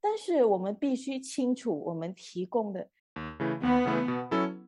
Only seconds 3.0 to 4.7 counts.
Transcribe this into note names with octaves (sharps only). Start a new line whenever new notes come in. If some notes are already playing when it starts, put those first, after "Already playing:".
D#2
C#3 E3 A3
D#2 B3
C#3 E3 A3
B2
F#3 C#4 E4 A4